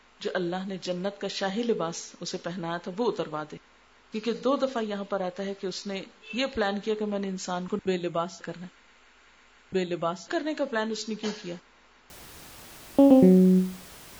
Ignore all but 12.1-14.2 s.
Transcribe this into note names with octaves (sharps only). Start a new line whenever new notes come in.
C#4
C4
F#3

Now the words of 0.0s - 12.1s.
جو اللہ نے جنت کا شاہی لباس اسے پہنایا تھا، وہ اتروا دے۔ کیونکہ دو دفعہ یہاں پر آتا ہے کہ اس نے یہ پلان کیا کہ میں نے انسان کو بے لباس کرنا بے لباس کرنے کا پلان اس نے کیوں کیا؟